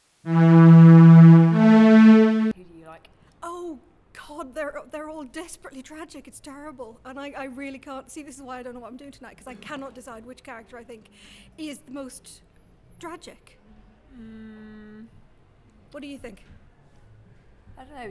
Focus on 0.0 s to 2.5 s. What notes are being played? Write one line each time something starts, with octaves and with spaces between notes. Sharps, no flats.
E3
A3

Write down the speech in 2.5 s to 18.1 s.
Who do you like? Oh God, they're they're all desperately tragic. It's terrible, and I, I really can't see. This is why I don't know what I'm doing tonight because I cannot decide which character I think is the most tragic. Hmm. What do you think? I don't know.